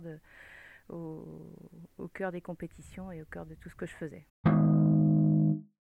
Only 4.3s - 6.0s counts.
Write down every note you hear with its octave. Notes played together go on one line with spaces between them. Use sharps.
D#3 G#3 B3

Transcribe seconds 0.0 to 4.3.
de, au, au cœur des compétitions et au cœur de tout ce que je faisais.